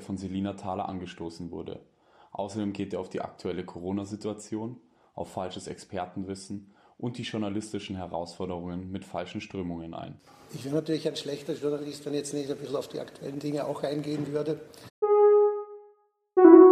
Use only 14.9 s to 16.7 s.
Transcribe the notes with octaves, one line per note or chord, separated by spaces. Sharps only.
G#4
F#4
E4
F#4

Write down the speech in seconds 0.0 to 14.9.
von Selina Thaler angestoßen wurde. Außerdem geht er auf die aktuelle Corona-Situation, auf falsches Expertenwissen und die journalistischen Herausforderungen mit falschen Strömungen ein. Ich wäre natürlich ein schlechter Journalist, wenn ich jetzt nicht ein bisschen auf die aktuellen Dinge auch eingehen würde.